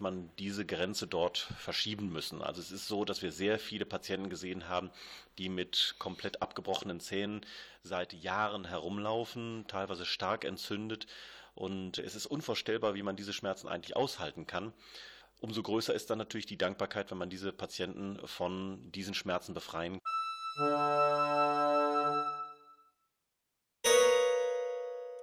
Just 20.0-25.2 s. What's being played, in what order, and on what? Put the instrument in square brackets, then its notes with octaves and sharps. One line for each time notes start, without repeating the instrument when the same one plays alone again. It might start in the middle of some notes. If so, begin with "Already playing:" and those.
[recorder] E6
[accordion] D3
[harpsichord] A#4 B4 C#5 D#5 F5